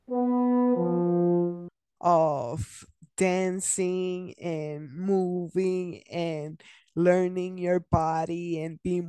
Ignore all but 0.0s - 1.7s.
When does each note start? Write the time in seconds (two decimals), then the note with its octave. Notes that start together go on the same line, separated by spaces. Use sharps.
0.10 B3
0.76 F3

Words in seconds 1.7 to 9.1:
of dancing and moving and learning your body and being